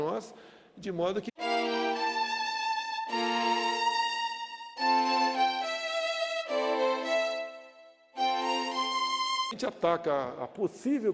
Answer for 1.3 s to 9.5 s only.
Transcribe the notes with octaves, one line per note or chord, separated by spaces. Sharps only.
A#3 E4 G4 F5
G5
A5
A#3 F4 A4 A#5
C4 F4 A4 A5
A5
G5
E5
C4 E4 A4 D5
C5
E5
C4 F4 A4 G5
A#5
C6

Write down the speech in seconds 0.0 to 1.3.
nós, de modo que